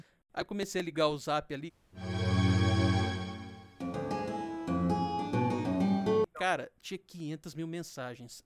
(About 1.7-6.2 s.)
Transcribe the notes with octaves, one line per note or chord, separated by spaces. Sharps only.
F#2 A2 G5 C#6 G#6
F2
D2
G#3
E4
F2
G#4
D4
B2
D#4
F#2
G3
A3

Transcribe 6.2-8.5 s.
Cara, tinha 500 mil mensagens.